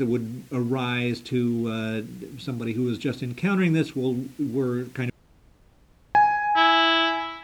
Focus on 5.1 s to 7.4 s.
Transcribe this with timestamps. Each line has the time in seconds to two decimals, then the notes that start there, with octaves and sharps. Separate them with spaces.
6.15 G#5
6.56 E4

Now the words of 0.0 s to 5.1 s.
that would arise to uh, somebody who is just encountering this, well, we're kind